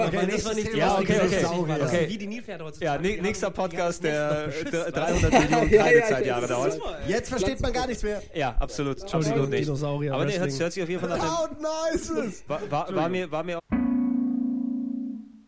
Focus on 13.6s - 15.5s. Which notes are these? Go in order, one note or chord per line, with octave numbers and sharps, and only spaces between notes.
A3 B3 C#4